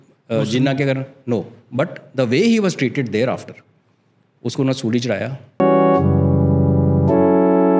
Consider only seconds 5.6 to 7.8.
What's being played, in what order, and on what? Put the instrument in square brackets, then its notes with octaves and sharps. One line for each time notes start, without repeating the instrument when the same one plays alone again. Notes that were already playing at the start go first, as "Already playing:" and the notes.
Already playing: [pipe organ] E3 G3 C#4 F#4 C#5
F#2 C#3 E3 G3
F#3 C#4 E4 A4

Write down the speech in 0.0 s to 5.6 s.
जिन्ना के अगर no but the way he was treated there after उसको उन्होंने सूली चढ़ाया